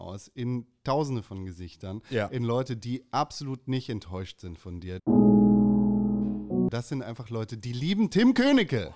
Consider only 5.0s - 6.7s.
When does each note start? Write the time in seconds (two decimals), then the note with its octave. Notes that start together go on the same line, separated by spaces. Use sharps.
5.07 B1 A2 G#3
6.50 B2 F#3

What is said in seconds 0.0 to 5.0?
aus in tausende von Gesichtern, Ja. in Leute, die absolut nicht enttäuscht sind von dir.